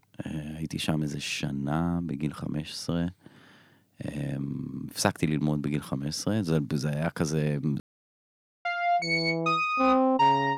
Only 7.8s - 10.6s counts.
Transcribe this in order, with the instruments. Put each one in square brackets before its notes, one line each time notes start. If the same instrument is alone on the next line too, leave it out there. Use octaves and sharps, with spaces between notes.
[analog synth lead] F5
[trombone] E3 [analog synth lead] C#7
[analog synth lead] D#6
[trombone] C4
[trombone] C#3 [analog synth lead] A#5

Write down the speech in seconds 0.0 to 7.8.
אה, הייתי שם איזה שנה בגיל 15. אמ, הפסקתי ללמוד בגיל 15, זה, זה היה כזה,